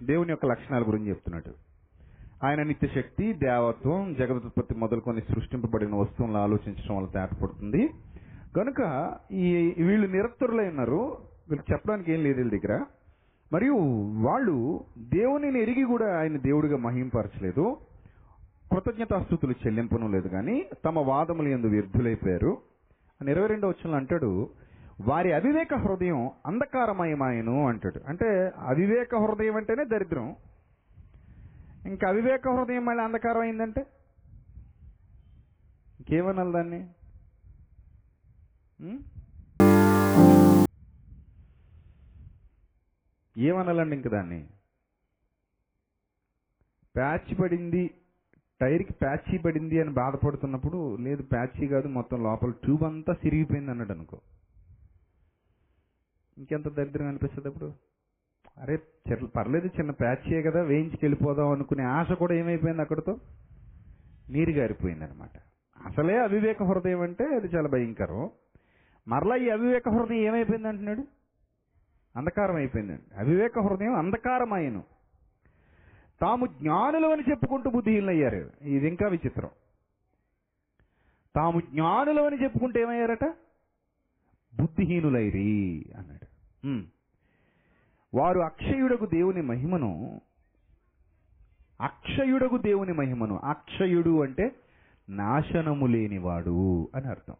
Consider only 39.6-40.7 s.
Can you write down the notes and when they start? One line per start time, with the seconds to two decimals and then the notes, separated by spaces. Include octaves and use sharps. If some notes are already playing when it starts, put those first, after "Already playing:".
Already playing: G2 G3 F4 A4
40.15 G2 D3 F3 C4